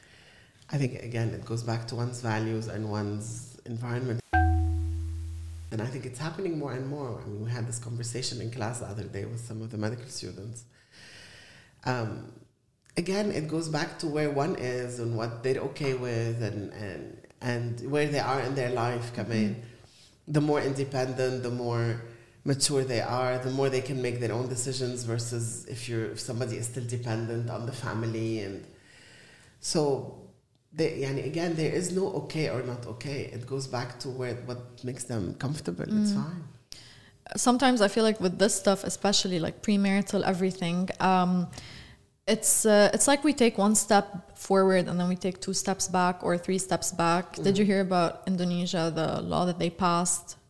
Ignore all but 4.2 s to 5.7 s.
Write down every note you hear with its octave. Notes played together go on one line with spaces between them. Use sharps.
E2 F#5 G6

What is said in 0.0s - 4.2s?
I think, again, it goes back to one's values and one's environment.